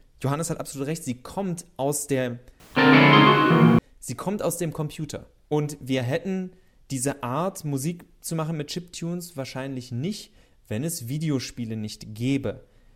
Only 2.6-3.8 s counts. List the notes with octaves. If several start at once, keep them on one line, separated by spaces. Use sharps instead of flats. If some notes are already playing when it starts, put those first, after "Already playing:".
D3 C4 A#4 A5
D3 F3 G#3 B3 C#4 E4
C#2 D#4 G#4 C6
F#4
E3 A#3
A#2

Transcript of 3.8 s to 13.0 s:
sie kommt aus dem Computer. Und wir hätten diese Art, Musik zu machen mit Chiptunes wahrscheinlich nicht, wenn es Videospiele nicht gäbe.